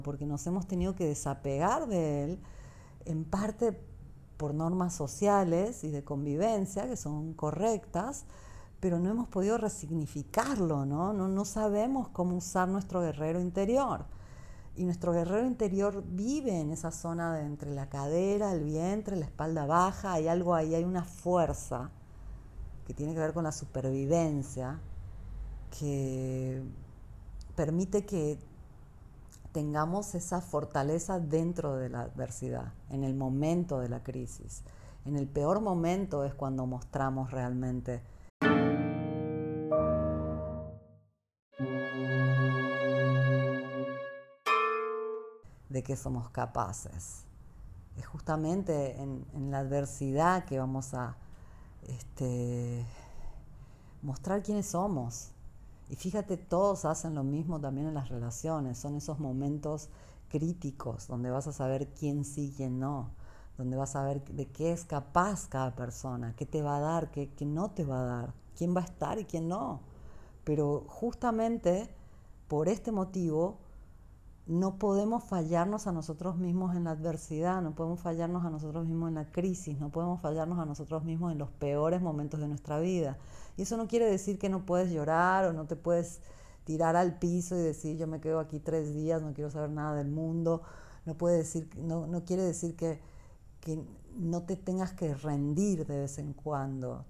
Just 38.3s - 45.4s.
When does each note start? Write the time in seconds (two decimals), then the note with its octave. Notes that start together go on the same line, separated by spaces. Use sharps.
38.42 F#2 B2 D#3 F3 A#3 C#4 D4 A4
39.71 D#2 G#2 D#5 D6
41.59 C3 C#5
44.46 A#3 A4 C6 D#6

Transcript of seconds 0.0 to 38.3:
porque nos hemos tenido que desapegar de él, en parte por normas sociales y de convivencia, que son correctas, pero no hemos podido resignificarlo, ¿no? No, sabemos cómo usar nuestro guerrero interior. Y nuestro guerrero interior vive en esa zona de entre la cadera, el vientre, la espalda baja, hay algo ahí, hay una fuerza que tiene que ver con la supervivencia, que permite que tengamos esa fortaleza dentro de la adversidad, en el momento de la crisis. En el peor momento es cuando mostramos realmente